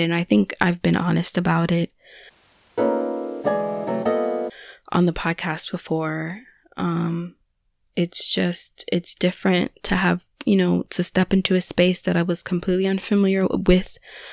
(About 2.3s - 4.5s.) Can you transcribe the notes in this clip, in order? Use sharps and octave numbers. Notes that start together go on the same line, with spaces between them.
A#3 C#4 D#4 F4 A4 B4
D2 E3 G#3 D5 E5 G#5
C3 E3 F#3 A3 A4
G3 A#3 B3 F4 A4 D#5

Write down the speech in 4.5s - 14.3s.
on the podcast before. Um, it's just, it's different to have, you know, to step into a space that I was completely unfamiliar with